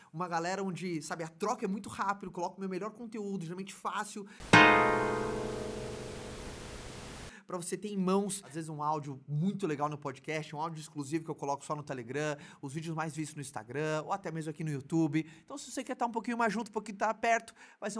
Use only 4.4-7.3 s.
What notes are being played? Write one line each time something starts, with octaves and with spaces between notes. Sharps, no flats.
B2 G#3 A3 D#4 F4 C5